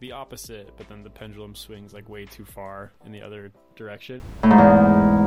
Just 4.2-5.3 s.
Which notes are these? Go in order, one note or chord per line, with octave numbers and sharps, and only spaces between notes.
A2
G#2
E2